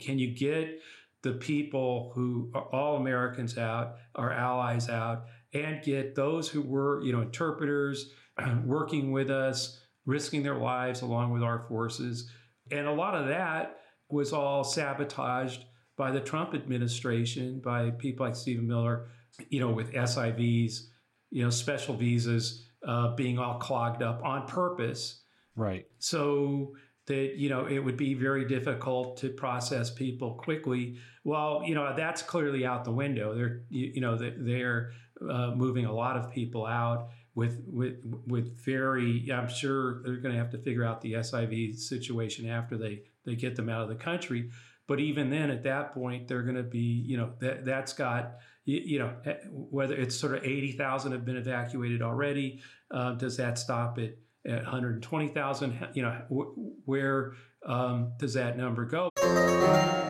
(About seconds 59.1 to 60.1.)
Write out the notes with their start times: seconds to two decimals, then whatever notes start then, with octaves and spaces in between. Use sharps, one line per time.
59.17 C#5
59.22 F2 C5
59.36 D#5
59.48 C#5
59.61 D#3 F#3
59.74 F5